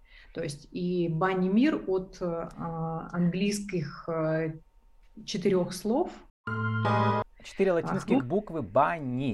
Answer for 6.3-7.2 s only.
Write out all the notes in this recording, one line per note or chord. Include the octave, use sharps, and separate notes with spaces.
A2 A3 C6 F6
G3 G#3 B4 D#5 G#5